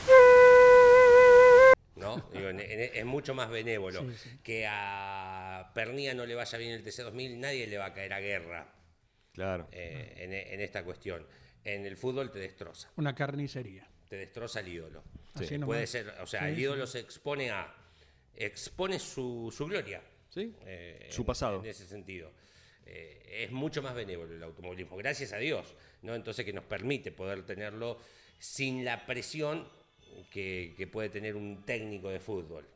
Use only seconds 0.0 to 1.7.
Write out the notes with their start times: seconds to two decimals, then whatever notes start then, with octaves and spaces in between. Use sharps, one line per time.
0.08 C5
0.18 B4
1.58 C5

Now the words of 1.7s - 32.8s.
¿no? Digo, en- en- es mucho más benévolo que a Pernía no le vaya bien el TC2000, nadie le va a caer a guerra Claro. eh, en, en esta cuestión. En el fútbol te destroza, Una carnicería. te destroza el ídolo. Así nomás. Puede ser, o sea, Sí, el sí. ídolo se expone a expone su, su gloria. Sí, eh, su en- pasado. En, ese sentido. Eh, es mucho más benévolo el automovilismo, gracias a Dios, ¿no? Entonces que nos permite poder tenerlo sin la presión que, que puede tener un técnico de fútbol.